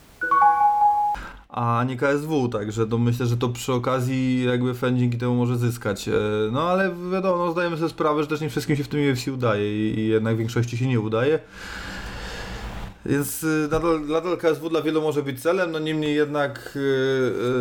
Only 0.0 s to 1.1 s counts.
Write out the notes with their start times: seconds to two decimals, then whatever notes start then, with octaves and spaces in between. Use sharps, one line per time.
0.21 E4 B4 F#6
0.31 C#6
0.41 G#5
0.60 G#5
0.81 G#5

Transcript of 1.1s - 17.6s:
a nie KSW, także to myślę, że to przy okazji jakby fan dzięki temu może zyskać. E, no ale wiadomo, no, zdajemy sobie sprawę, że też nie wszystkim się w tym UFC udaje i, jednak większości się nie udaje. Więc y, nadal, nadal KSW dla wielu może być celem, no niemniej jednak yy,